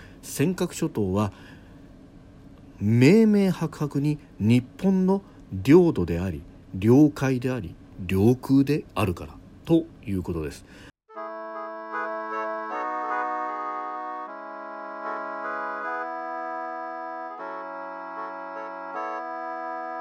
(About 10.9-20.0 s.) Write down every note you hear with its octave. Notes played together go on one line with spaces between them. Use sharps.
A4
A3 E4 G#4
G#4
G#4 B4
A4 C#5
B3 D#4 F#4 A4 C#5
A4
G#4 B4
G#4
G#3 C#4 E4
F#4 A4
G#4 B4
B3 E4
G#4
F#3 C#4 E4 F#4 A4
F#4 A4
A4 C#5
B3 E4 A4 C#5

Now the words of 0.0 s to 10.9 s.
尖閣諸島は明々白々に日本の領土であり領海であり領空であるから。ということです。